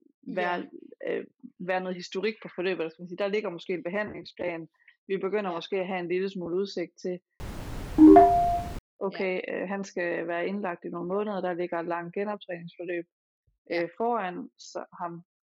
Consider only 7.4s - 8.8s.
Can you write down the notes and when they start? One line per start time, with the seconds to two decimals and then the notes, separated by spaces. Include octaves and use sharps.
7.98 D#4
8.07 G4
8.16 F5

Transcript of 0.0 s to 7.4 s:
være, Ja. øh, være noget historik på forløbet. Der, skal man sige. der ligger måske en behandlingsplan. Vi begynder Ja. måske at have en lille smule udsigt til,